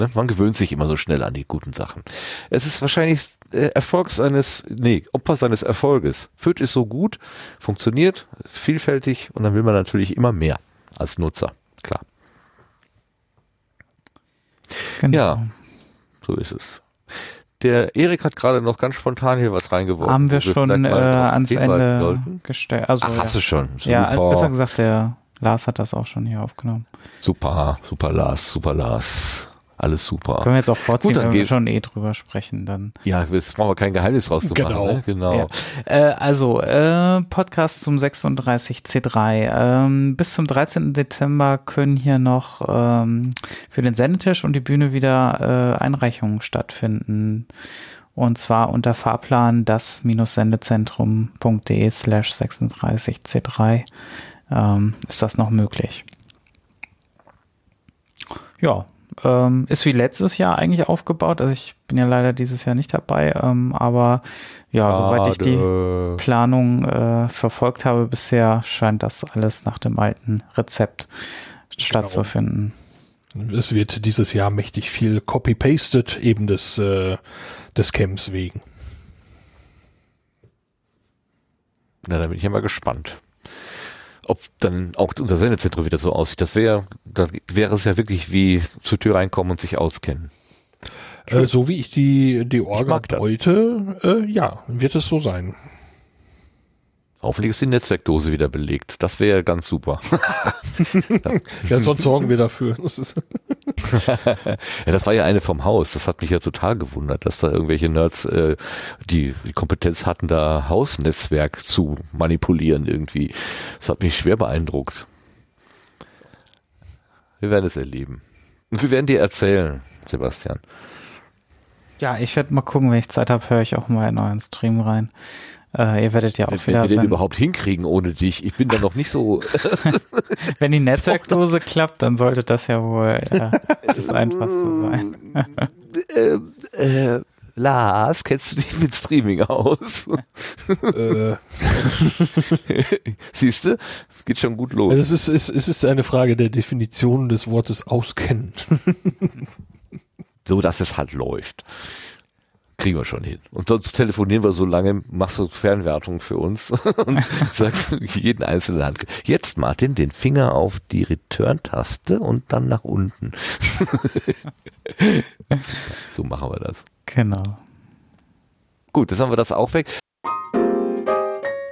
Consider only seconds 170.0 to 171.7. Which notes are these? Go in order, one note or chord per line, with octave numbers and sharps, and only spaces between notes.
A#5 C6 D#6
G3 G#3 A#3 C4 F4 G4
G4 C5 D#5 G#5 D6 D#6
C#5 A#6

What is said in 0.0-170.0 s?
Ne? Man gewöhnt sich immer so schnell an die guten Sachen. Es ist wahrscheinlich äh, Erfolg seines, nee, Opfer seines Erfolges. Fürth ist so gut, funktioniert, vielfältig und dann will man natürlich immer mehr als Nutzer. Klar. Genau. Ja, so ist es. Der Erik hat gerade noch ganz spontan hier was reingeworfen. Haben wir wo schon äh, ans Ende gestellt. Also, Ach, ja. hast du schon. Super. Ja, besser gesagt, der Lars hat das auch schon hier aufgenommen. Super, super Lars, super Lars. Alles super. Können wir jetzt auch vorziehen, Gut, dann wenn wir schon eh drüber sprechen, dann. Ja, jetzt brauchen wir kein Geheimnis zu Genau. Ne? Genau. Ja. Äh, also, äh, Podcast zum 36C3. Ähm, bis zum 13. Dezember können hier noch ähm, für den Sendetisch und die Bühne wieder äh, Einreichungen stattfinden. Und zwar unter Fahrplan das-sendezentrum.de slash 36C3 ähm, ist das noch möglich. Ja, ähm, ist wie letztes Jahr eigentlich aufgebaut. Also ich bin ja leider dieses Jahr nicht dabei, ähm, aber ja, soweit ich die Schade. Planung äh, verfolgt habe bisher, scheint das alles nach dem alten Rezept stattzufinden. Es wird dieses Jahr mächtig viel copy-pasted, eben des, äh, des Camps wegen. Na, da bin ich ja mal gespannt. Ob dann auch unser Sendezentrum wieder so aussieht. Das wäre, da wäre es ja wirklich wie zur Tür reinkommen und sich auskennen. Äh, so wie ich die, die Orga deute, äh, ja, wird es so sein. Hoffentlich ist die Netzwerkdose wieder belegt. Das wäre ganz super. Ja, sonst sorgen wir dafür. Das ist, ja, das war ja eine vom Haus. Das hat mich ja total gewundert, dass da irgendwelche Nerds äh, die, die Kompetenz hatten, da Hausnetzwerk zu manipulieren irgendwie. Das hat mich schwer beeindruckt. Wir werden es erleben. Und wir werden dir erzählen, Sebastian. Ja, ich werde mal gucken, wenn ich Zeit habe, höre ich auch mal in euren Stream rein. Äh, ihr werdet ja auch Wenn wieder wir den überhaupt hinkriegen ohne dich. Ich bin da noch nicht so. Wenn die Netzwerkdose klappt, dann sollte das ja wohl äh, das Einfachste sein. äh, äh, Lars, kennst du dich mit Streaming aus? äh, Siehst du? Es geht schon gut los. Also es ist, es, es ist eine Frage der Definition des Wortes auskennen. so dass es halt läuft. Kriegen wir schon hin. Und sonst telefonieren wir so lange, machst du Fernwertung für uns und sagst jeden einzelnen Hand. Jetzt, Martin, den Finger auf die Return-Taste und dann nach unten. So machen wir das. Genau. Gut, jetzt haben wir das auch weg.